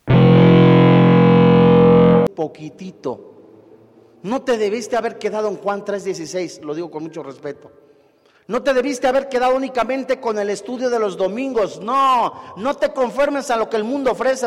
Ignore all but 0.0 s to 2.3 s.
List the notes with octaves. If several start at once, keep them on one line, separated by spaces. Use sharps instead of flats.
C3 F3